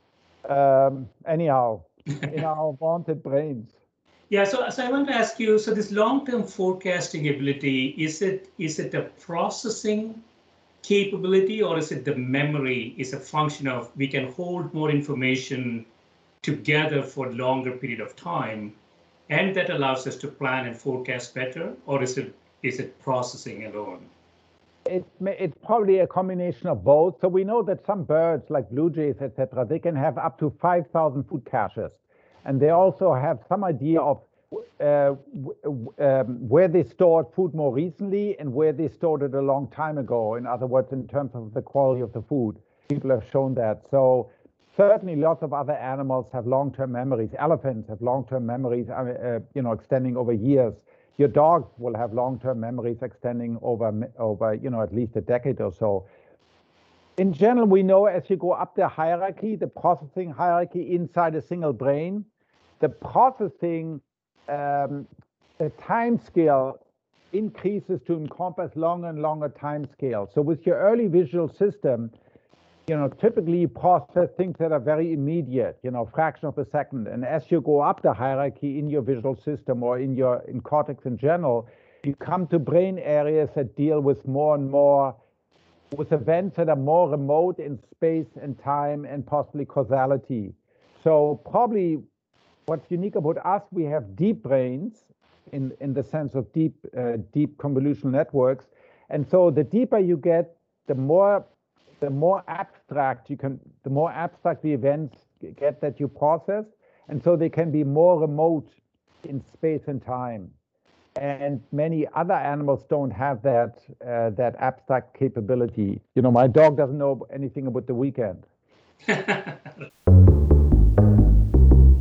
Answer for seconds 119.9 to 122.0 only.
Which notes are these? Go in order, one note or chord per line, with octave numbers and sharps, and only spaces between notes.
F#2
D2
D2
G#1
G#2
G#1
C2
C2